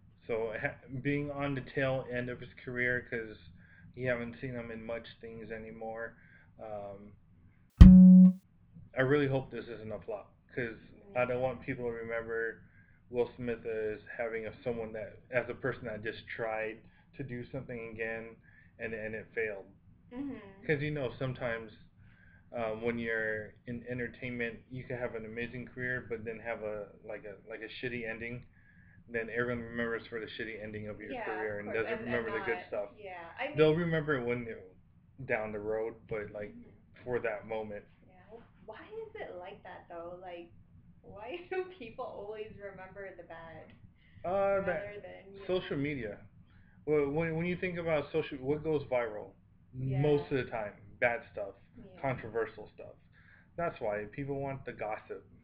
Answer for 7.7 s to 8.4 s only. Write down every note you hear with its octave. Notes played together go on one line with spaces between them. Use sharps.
F#3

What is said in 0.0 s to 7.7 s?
So ha- being on the tail end of his career, because you haven't seen him in much things anymore, um,